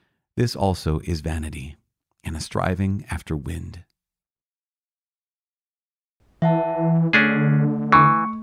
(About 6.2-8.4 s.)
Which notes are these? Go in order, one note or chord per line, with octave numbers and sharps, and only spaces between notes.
E3 E5 F#5 A5
D3 A3 C#4 D4 G#4
E3 C#6